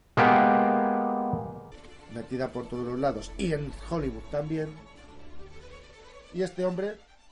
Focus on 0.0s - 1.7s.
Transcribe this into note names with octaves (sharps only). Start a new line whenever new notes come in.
G#3 A#3 B3 G4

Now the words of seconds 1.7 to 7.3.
metida por todos los lados y en Hollywood también. Y este hombre,